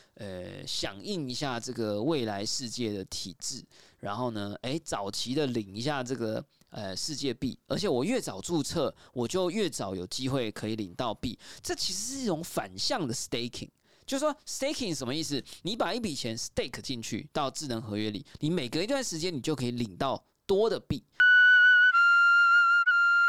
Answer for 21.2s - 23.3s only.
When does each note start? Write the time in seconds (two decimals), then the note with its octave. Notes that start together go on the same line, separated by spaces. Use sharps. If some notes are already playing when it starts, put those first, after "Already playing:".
Already playing: F#6
21.93 F6
22.86 F#6
22.91 F6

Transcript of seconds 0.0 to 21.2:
呃，响应一下这个未来世界的体制，然后呢，诶，早期的领一下这个。呃，世界币，而且我越早注册，我就越早有机会可以领到币。这其实是一种反向的 staking，就是说 staking 什么意思？你把一笔钱 stake 进去到智能合约里，你每隔一段时间你就可以领到多的币。